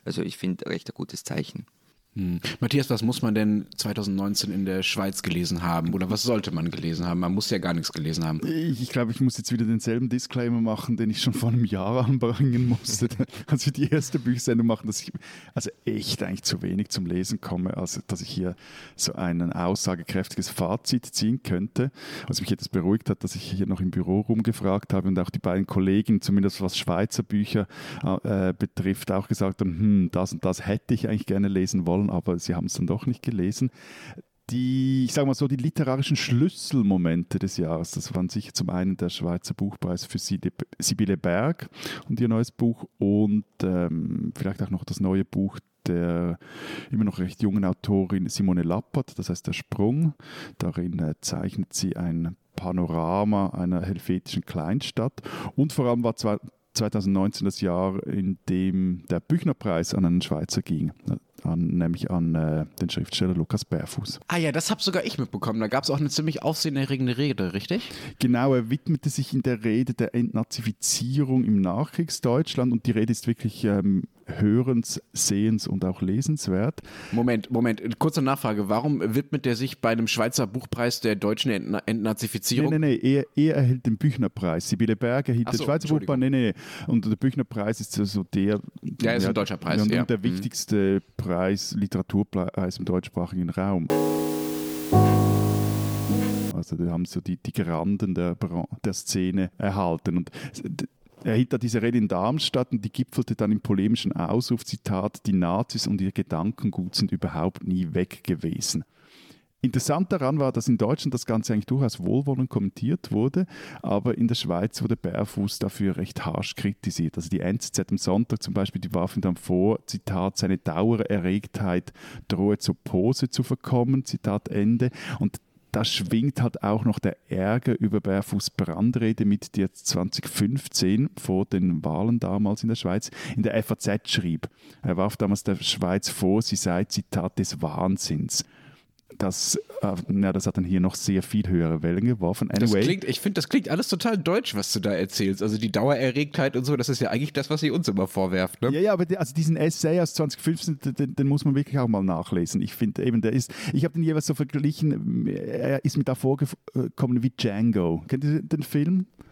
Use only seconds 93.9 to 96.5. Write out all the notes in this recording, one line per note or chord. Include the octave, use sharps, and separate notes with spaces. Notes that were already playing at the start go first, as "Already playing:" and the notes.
Already playing: D#3 B3 G#4 C#5
G#1 G#2 G#3 B3 F#4
G#2 D#3 B3